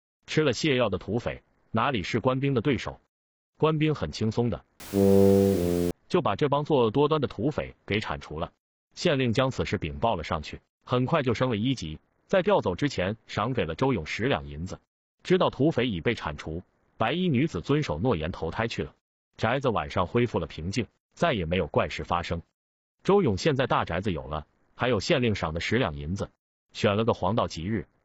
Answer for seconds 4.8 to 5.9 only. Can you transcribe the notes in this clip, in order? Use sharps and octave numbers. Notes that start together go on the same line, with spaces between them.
G2
F2